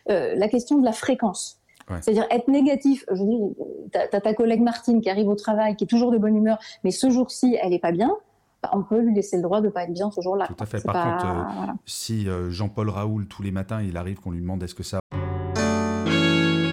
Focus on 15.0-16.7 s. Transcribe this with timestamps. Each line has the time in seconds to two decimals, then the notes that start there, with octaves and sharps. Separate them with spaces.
15.11 G1 F#2
15.56 A3 D4 G#5 D#6 C7
16.05 E3 C#4 C#5